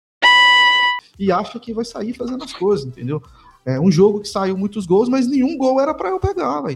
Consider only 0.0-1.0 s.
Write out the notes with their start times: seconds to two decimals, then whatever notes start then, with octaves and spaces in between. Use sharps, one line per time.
0.23 B5